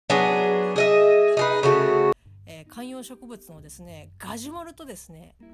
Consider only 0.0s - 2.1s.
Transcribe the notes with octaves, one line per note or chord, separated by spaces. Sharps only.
F#3 B3 D4 G#4
G#4 D#5 E5
D#4 G#4 B4
C#3 A3 F#4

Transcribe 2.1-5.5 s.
えー、観葉植物のですねガジュマルとですね